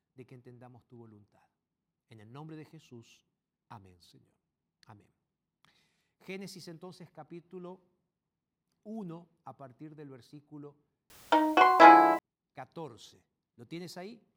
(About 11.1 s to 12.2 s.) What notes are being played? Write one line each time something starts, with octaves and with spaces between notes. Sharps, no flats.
D#4
F#4 C6
D3 F3 G#3 E4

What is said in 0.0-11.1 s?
de que entendamos tu voluntad. En el nombre de Jesús, amén, Señor. Amén. Génesis entonces capítulo 1 a partir del versículo